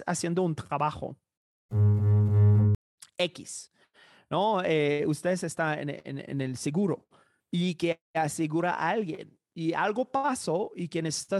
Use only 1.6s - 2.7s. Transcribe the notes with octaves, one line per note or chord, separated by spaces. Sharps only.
G#2
G#2
G#2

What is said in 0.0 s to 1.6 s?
haciendo un trabajo